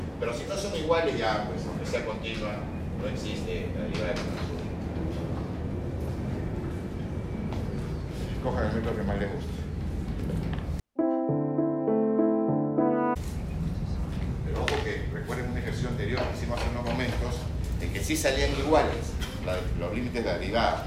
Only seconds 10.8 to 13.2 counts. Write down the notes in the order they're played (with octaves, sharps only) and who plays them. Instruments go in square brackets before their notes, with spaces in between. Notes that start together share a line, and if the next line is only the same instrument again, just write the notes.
[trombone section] C4 [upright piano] E4
[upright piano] D3
E4
A3
E4
D3
[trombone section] B3 [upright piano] E4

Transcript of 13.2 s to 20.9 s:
Pero ojo que recuerden un ejercicio anterior que hicimos hace unos momentos, de que sí salían iguales la- los límites de la derivada.